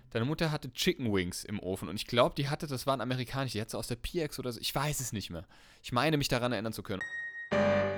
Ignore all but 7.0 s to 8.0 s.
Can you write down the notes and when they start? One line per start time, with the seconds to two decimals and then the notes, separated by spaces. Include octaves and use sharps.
7.01 A#6
7.51 G1 G3 G#3 D5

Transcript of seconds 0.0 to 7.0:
Deine Mutter hatte Chicken Wings im Ofen und ich glaube, die hatte, das waren amerikanisch, die hat sie aus der PX oder so. Ich weiß es nicht mehr. Ich meine, mich daran erinnern zu können.